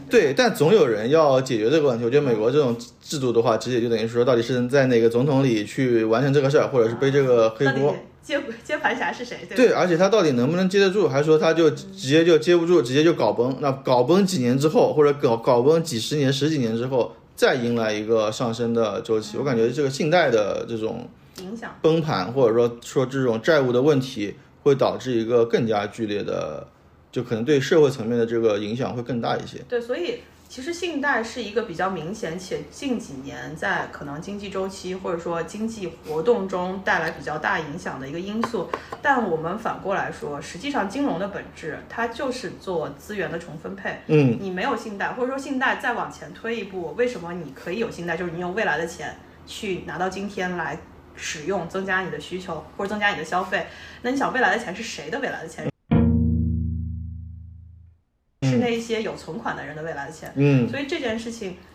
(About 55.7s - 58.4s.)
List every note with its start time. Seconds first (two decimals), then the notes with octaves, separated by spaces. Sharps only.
55.91 E2 A2 E3 A#3